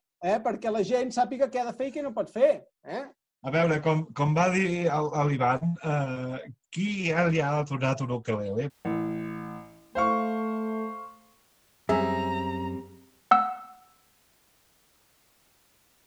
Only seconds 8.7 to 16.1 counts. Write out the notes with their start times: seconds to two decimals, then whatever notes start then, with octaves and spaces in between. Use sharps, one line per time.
8.85 A1
9.95 A3 C5 F5 C#6
11.89 F#2 G3 C4 G#4 E5 A#5
13.31 F#5 E6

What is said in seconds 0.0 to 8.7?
eh, perquè la gent sàpiga què ha de fer i què no pot fer. Eh? A veure, com, com va dir el- l'Ivan, eh, qui ja li ha donat un ukelele?